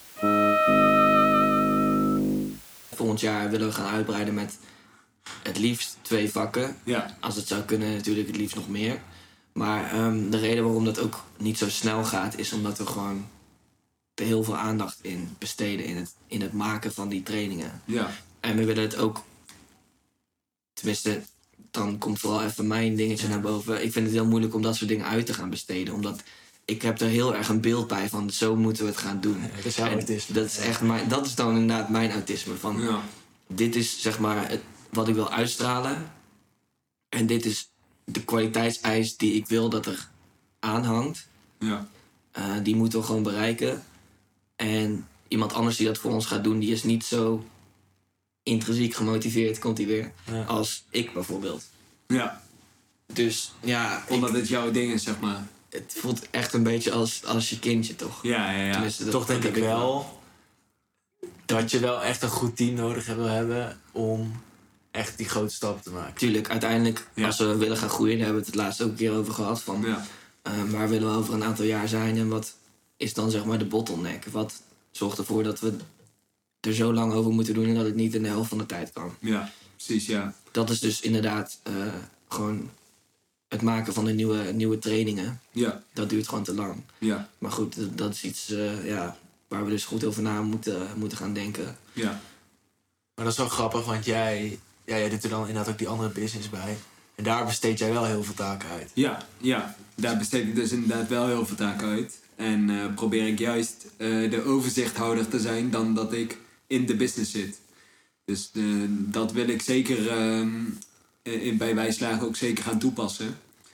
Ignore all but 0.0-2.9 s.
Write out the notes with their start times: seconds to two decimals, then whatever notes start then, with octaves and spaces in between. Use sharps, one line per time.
0.23 G#2 D#5 E6
0.67 G#1